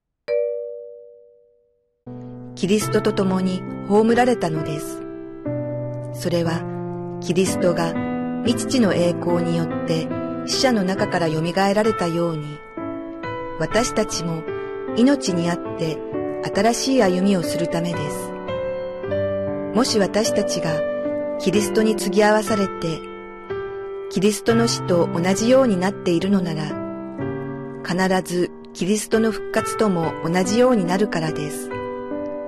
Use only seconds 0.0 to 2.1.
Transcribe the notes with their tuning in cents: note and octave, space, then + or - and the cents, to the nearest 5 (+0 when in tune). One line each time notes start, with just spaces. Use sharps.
B4 -45 D5 +0